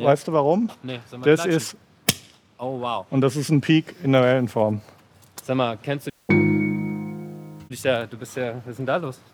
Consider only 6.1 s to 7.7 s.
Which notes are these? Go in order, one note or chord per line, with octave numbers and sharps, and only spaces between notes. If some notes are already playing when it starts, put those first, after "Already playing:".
G#2 D#3 F4 C#7